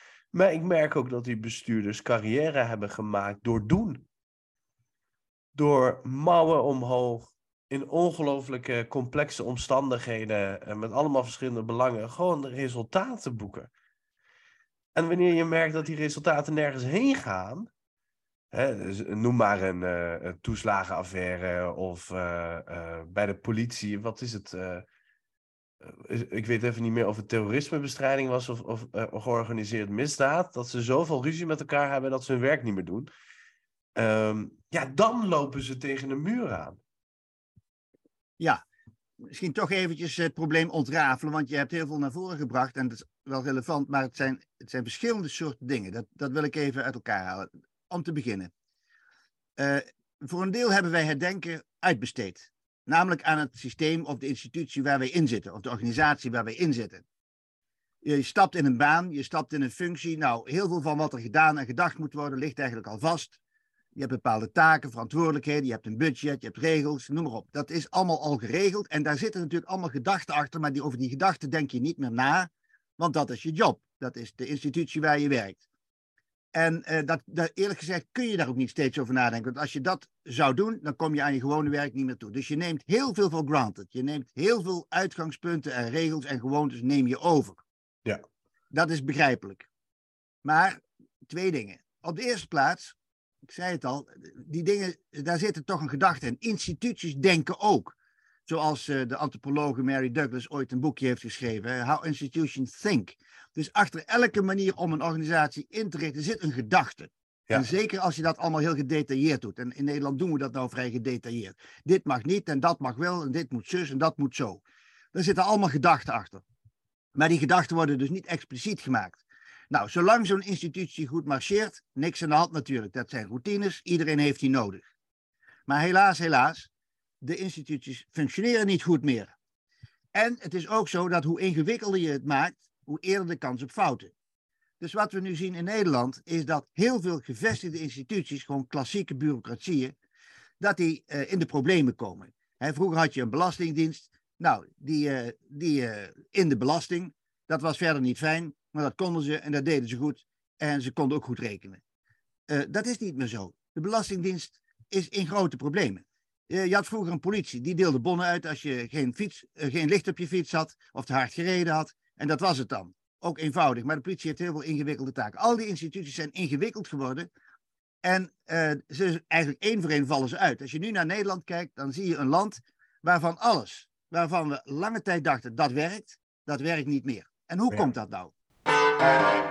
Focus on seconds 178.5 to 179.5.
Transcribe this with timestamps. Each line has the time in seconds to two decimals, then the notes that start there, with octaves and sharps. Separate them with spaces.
178.66 D3 B3 A4
178.99 C3 D#3
179.19 G2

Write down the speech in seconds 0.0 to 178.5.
Maar ik merk ook dat die bestuurders carrière hebben gemaakt door doen. Door mouwen omhoog, in ongelooflijke complexe omstandigheden, en met allemaal verschillende belangen, gewoon resultaten boeken. En wanneer je merkt dat die resultaten nergens heen gaan, dus noem maar een, uh, toeslagenaffaire of bij de politie, wat is het? Ik weet even niet meer of het terrorismebestrijding was of, of uh, georganiseerd misdaad, dat ze zoveel ruzie met elkaar hebben dat ze hun werk niet meer doen. Ehm, ja, dan lopen ze tegen een muur aan. Ja, misschien toch eventjes het probleem ontrafelen, want je hebt heel veel naar voren gebracht en dat is wel relevant, maar het zijn, het zijn verschillende soorten dingen. Dat, dat wil ik even uit elkaar halen. Om te beginnen. Uh, voor een deel hebben wij het denken uitbesteed. Namelijk aan het systeem of de institutie waar wij in zitten, of de organisatie waar wij in zitten. Je stapt in een baan, je stapt in een functie. Nou, heel veel van wat er gedaan en gedacht moet worden, ligt eigenlijk al vast. Je hebt bepaalde taken, verantwoordelijkheden, je hebt een budget, je hebt regels, noem maar op. Dat is allemaal al geregeld en daar zitten natuurlijk allemaal gedachten achter, maar die, over die gedachten denk je niet meer na, want dat is je job. Dat is de institutie waar je werkt. En uh, dat, dat, eerlijk gezegd kun je daar ook niet steeds over nadenken. Want als je dat zou doen, dan kom je aan je gewone werk niet meer toe. Dus je neemt heel veel voor granted. Je neemt heel veel uitgangspunten en regels en gewoontes neem je over. Ja. Dat is begrijpelijk. Maar twee dingen. Op de eerste plaats, ik zei het al, die dingen, daar zit toch een gedachte in. Instituties denken ook. Zoals uh, de antropologe Mary Douglas ooit een boekje heeft geschreven, How Institutions Think. Dus achter elke manier om een organisatie in te richten zit een gedachte. En zeker als je dat allemaal heel gedetailleerd doet. En in Nederland doen we dat nou vrij gedetailleerd. Dit mag niet en dat mag wel en dit moet zus en dat moet zo. Daar zitten allemaal gedachten achter. Maar die gedachten worden dus niet expliciet gemaakt. Nou, zolang zo'n institutie goed marcheert, niks aan de hand natuurlijk. Dat zijn routines, iedereen heeft die nodig. Maar helaas, helaas, de instituties functioneren niet goed meer. En het is ook zo dat hoe ingewikkelder je het maakt, hoe eerder de kans op fouten. Dus wat we nu zien in Nederland is dat heel veel gevestigde instituties, gewoon klassieke bureaucratieën, dat die uh, in de problemen komen. vroeger had je een belastingdienst, nou, die, uh, die uh, in de belasting, dat was verder niet fijn, maar dat konden ze en dat deden ze goed en ze konden ook goed rekenen. dat is niet meer zo. De belastingdienst is in grote problemen. Je had vroeger een politie, die deelde bonnen uit als je geen, fiets, geen licht op je fiets had of te hard gereden had. En dat was het dan. Ook eenvoudig. Maar de politie heeft heel veel ingewikkelde taken. Al die instituties zijn ingewikkeld geworden. En uh, ze, eigenlijk één voor één vallen ze uit. Als je nu naar Nederland kijkt, dan zie je een land waarvan alles, waarvan we lange tijd dachten dat werkt, dat werkt niet meer. En hoe komt dat nou?